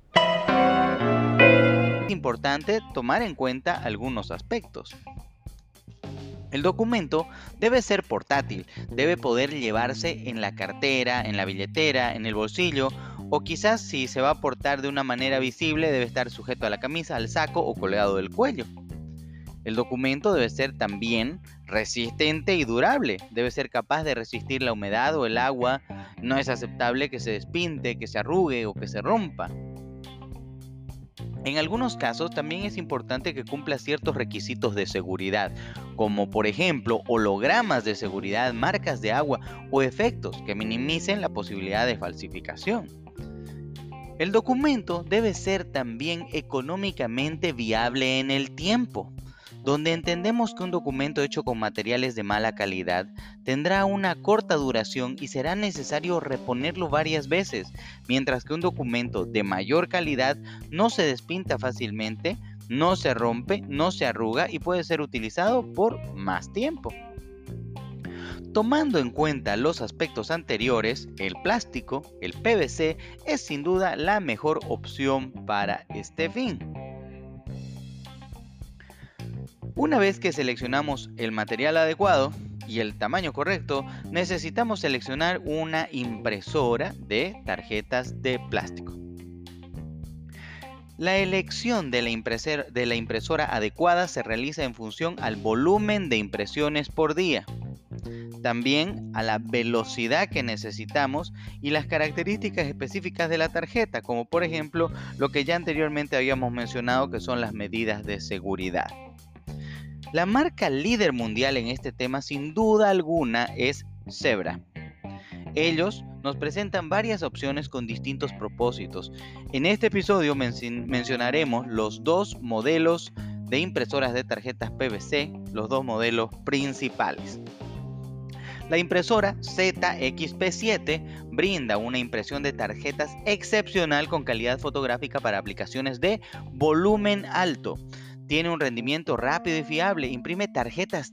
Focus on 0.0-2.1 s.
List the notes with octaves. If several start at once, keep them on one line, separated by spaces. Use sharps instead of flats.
F3 D#5 E5 B5
E2 G3 C4 C5 C#5 F#5
A#2 D4 G#4 E5
E3 C#4 E4 B4 C5 F5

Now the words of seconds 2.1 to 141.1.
importante tomar en cuenta algunos aspectos. El documento debe ser portátil, debe poder llevarse en la cartera, en la billetera, en el bolsillo o quizás si se va a portar de una manera visible debe estar sujeto a la camisa, al saco o colgado del cuello. El documento debe ser también resistente y durable, debe ser capaz de resistir la humedad o el agua, no es aceptable que se despinte, que se arrugue o que se rompa. En algunos casos también es importante que cumpla ciertos requisitos de seguridad, como por ejemplo hologramas de seguridad, marcas de agua o efectos que minimicen la posibilidad de falsificación. El documento debe ser también económicamente viable en el tiempo, donde entendemos que un documento hecho con materiales de mala calidad tendrá una corta duración y será necesario reponerlo varias veces, mientras que un documento de mayor calidad no se despinta fácilmente, no se rompe, no se arruga y puede ser utilizado por más tiempo. Tomando en cuenta los aspectos anteriores, el plástico, el PVC, es sin duda la mejor opción para este fin. Una vez que seleccionamos el material adecuado y el tamaño correcto, necesitamos seleccionar una impresora de tarjetas de plástico. La elección de la, de la impresora adecuada se realiza en función al volumen de impresiones por día también a la velocidad que necesitamos y las características específicas de la tarjeta, como por ejemplo lo que ya anteriormente habíamos mencionado que son las medidas de seguridad. La marca líder mundial en este tema sin duda alguna es Zebra. Ellos nos presentan varias opciones con distintos propósitos. En este episodio mencionaremos los dos modelos de impresoras de tarjetas PVC, los dos modelos principales. La impresora ZXP7 brinda una impresión de tarjetas excepcional con calidad fotográfica para aplicaciones de volumen alto. Tiene un rendimiento rápido y fiable, imprime tarjetas